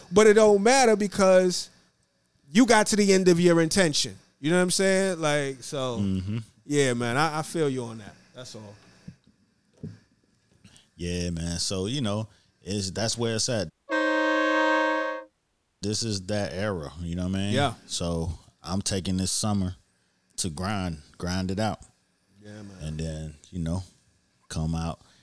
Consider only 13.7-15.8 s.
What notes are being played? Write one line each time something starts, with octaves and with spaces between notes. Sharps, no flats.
D#4 C5 C#5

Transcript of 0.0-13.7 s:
But it don't matter because you got to the end of your intention. You know what I'm saying? Like, so mm-hmm. yeah, man, I, I feel you on that. That's all. Yeah, man. So you know, is that's where it's at.